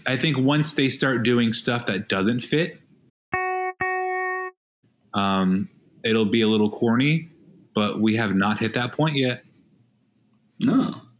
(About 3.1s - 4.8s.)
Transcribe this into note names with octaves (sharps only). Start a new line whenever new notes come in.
F#4
F#4